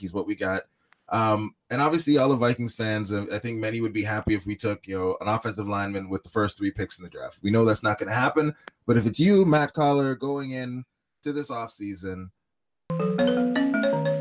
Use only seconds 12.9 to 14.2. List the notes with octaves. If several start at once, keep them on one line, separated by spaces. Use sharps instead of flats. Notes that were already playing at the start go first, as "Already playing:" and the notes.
Already playing: E3
F#3 A4
B3 C#5
B4
B3
C#4 D#5
A3
C#5
D#3
C#5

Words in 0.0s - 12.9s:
He's what we got. Um, and obviously, all the Vikings fans, I think many would be happy if we took, you know, an offensive lineman with the first three picks in the draft. We know that's not going to happen. But if it's you, Matt Coller, going in to this offseason,